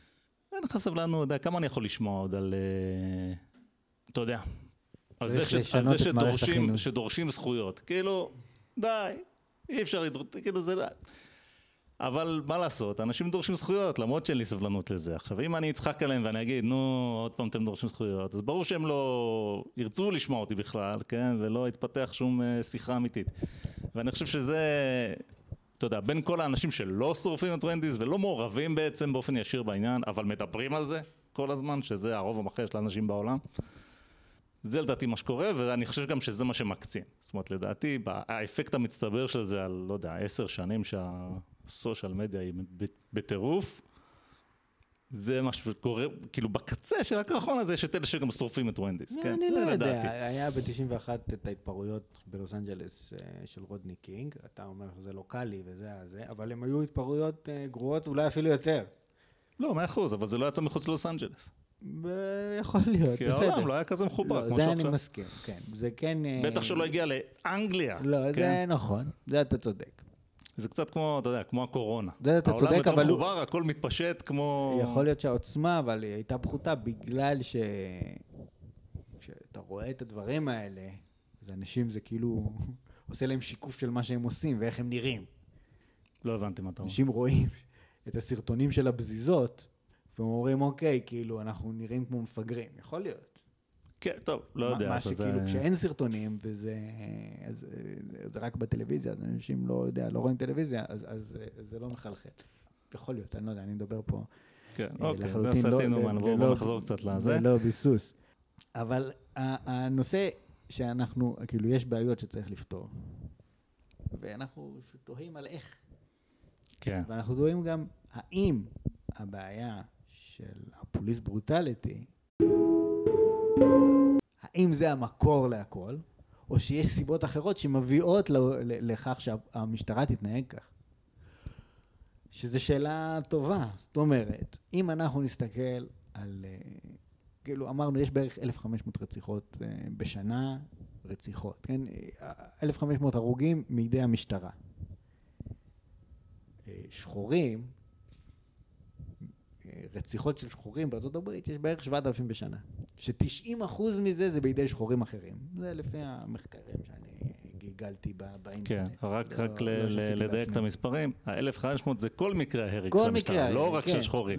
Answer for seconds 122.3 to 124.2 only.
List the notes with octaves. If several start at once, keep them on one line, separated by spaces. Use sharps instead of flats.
E4 G#4
A4
C#4 C5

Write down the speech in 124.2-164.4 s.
האם זה המקור להכל, או שיש סיבות אחרות שמביאות לכך שהמשטרה תתנהג כך. שזו שאלה טובה. זאת אומרת, אם אנחנו נסתכל על... אה, כאילו, אמרנו, יש בערך 1,500 רציחות אה, בשנה, רציחות, כן? 1,500 הרוגים מידי המשטרה. אה, שחורים, רציחות של שחורים בארצות הברית, יש בערך 7,000 בשנה. ש-90 אחוז מזה זה בידי שחורים אחרים. זה לפי המחקרים שאני גיגלתי באינטרנט. כן, רק, לא, רק לא לדייק את המספרים, ה-1,500 זה כל מקרה ההרג של המשטרה, לא רק כן, של שחורים.